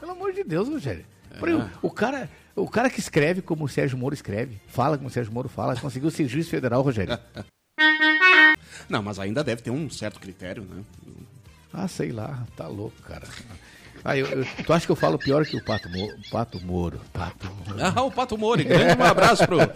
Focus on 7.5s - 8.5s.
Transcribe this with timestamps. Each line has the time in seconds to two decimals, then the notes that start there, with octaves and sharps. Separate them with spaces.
7.79 D#4
8.00 D#4
8.21 F#4
8.33 D#4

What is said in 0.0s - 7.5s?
Pelo amor de Deus, Rogério. É. Por exemplo, o, cara, o cara que escreve como o Sérgio Moro escreve, fala como o Sérgio Moro fala, conseguiu ser juiz federal, Rogério.